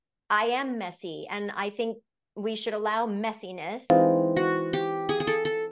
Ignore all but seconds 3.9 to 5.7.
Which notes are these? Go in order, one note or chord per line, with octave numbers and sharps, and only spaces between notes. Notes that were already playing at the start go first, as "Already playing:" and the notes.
Already playing: E3 G#3 C4 D#4 F4
F#4
G4
G#4
G#4
A4
A4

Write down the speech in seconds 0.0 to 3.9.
I am messy, and I think we should allow messiness.